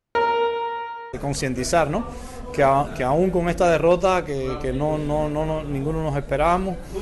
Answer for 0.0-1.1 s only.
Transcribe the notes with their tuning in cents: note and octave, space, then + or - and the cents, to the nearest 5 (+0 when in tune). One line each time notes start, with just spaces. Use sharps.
A#4 -5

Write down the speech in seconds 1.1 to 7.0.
concientizar, ¿no? que, que aún con esta derrota, que, que no, no, no, no- ninguno nos esperábamos,